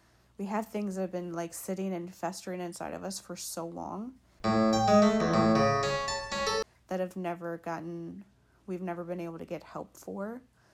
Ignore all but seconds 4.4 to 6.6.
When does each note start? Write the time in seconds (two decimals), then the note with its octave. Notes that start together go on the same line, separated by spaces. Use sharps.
4.44 A2
4.73 G5
4.88 G#3
5.02 A3
5.20 E2
5.34 A2
5.55 C#3
5.83 C#4
6.08 A5
6.32 C#4
6.47 A4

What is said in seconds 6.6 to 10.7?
that have never gotten we've never been able to get help for